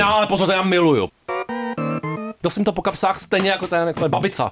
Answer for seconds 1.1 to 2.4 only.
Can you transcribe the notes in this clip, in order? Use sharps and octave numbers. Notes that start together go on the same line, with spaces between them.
F#4 B4 C#5 F5 A#5 D6
A#3 B4 G5 A#5
D#3 A#3 C#4 C5 D5 E6
D#3 A4 C6
A3 D#5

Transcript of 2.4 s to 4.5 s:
To jsem to po kapsách stejně jako ten, jak babica.